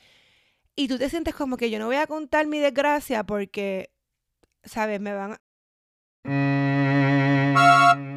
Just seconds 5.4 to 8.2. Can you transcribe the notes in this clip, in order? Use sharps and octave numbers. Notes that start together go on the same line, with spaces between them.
C#3
F5 C#6 E6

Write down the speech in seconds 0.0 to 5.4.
Y tú te sientes como que yo no voy a contar mi desgracia porque, ¿sabes? Me van a...